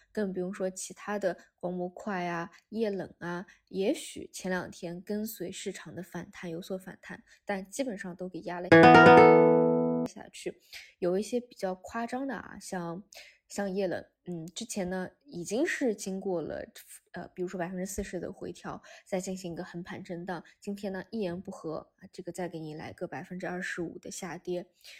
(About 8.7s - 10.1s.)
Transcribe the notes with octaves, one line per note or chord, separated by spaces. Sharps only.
E3
B3
A#4
B3
A4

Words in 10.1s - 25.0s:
下去，有一些比较夸张的啊，像像液冷，嗯，之前呢已经是经过了呃，比如说百分之四十的回调，再进行一个横盘震荡，今天呢一言不合啊，这个再给你来个百分之二十五的下跌。